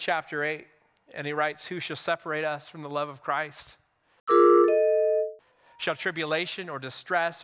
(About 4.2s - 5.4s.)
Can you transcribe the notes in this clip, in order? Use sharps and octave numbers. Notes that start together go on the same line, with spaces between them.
F4 G#4 A#4 D6 E6
A4 D#5